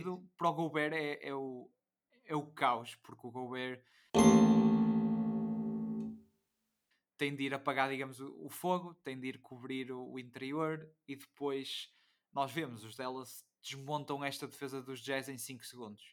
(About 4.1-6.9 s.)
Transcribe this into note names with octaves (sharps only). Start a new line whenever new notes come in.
A1 D#2 C6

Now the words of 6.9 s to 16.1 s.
tem de ir apagar, digamos, o, o fogo, tem de ir cobrir o, o, interior e depois nós vemos os Dallas desmontam esta defesa dos Jazz em 5 segundos.